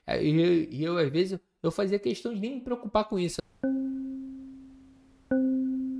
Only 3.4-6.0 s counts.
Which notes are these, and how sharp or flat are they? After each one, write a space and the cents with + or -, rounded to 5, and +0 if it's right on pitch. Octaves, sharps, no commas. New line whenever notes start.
C4 +30
C4 +0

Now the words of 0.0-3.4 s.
E eu, eu, às vezes, eu fazia questão de nem me preocupar com isso.